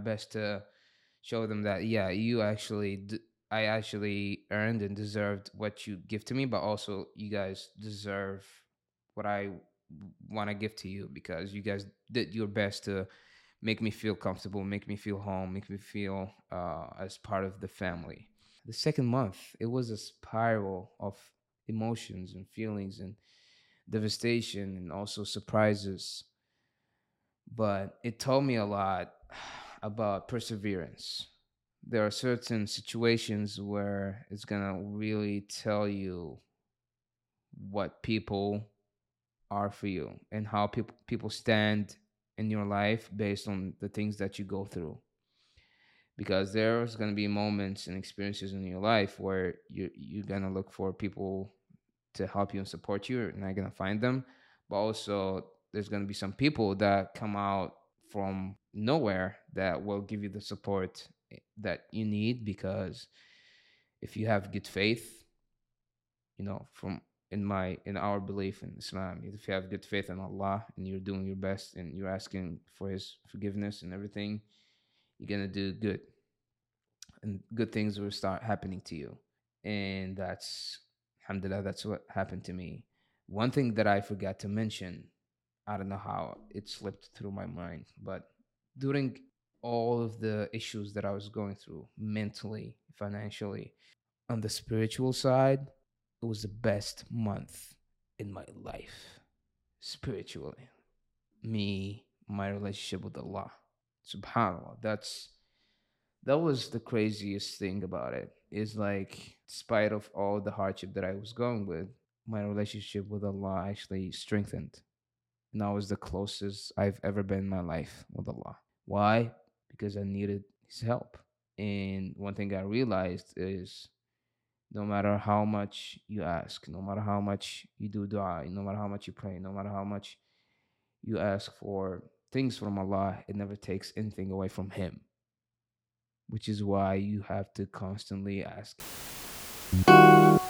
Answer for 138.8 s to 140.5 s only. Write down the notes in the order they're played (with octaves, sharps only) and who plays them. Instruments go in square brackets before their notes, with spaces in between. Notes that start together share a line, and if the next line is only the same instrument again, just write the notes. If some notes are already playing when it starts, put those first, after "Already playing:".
[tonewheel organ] F#2
[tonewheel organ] D#3 G3 F4 [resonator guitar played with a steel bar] F#4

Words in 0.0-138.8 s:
best to show them that yeah, you actually d- I actually earned and deserved what you give to me, but also you guys deserve what I want to give to you because you guys did your best to make me feel comfortable, make me feel home, make me feel uh, as part of the family. The second month, it was a spiral of emotions and feelings and devastation and also surprises. But it taught me a lot about perseverance. There are certain situations where it's gonna really tell you what people are for you and how people people stand in your life based on the things that you go through. Because there's going to be moments and experiences in your life where you you're going to look for people to help you and support you you're not going to find them. But also there's going to be some people that come out from nowhere that will give you the support eh, that you need because if you have good faith you know from in my in our belief in islam if you have good faith in allah and you're doing your best and you're asking for his forgiveness and everything you're gonna do good. And good things will start happening to you. And that's alhamdulillah that's what happened to me. One thing that i forgot to mention i don't know how it slipped through my mind but during all of the issues that I was going through mentally, financially. On the spiritual side, it was the best month in my life spiritually. Me, my relationship with Allah. Subhanallah. That's that was the craziest thing about it. Is like despite of all the hardship that I was going with, my relationship with Allah actually strengthened. And is the closest I've ever been in my life with Allah. Why? because I needed his help. And one thing I realized is no matter how much you ask, no matter how much you do dua, no matter how much you pray, no matter how much you ask for things from Allah, it never takes anything away from Him. Which is why you have to constantly ask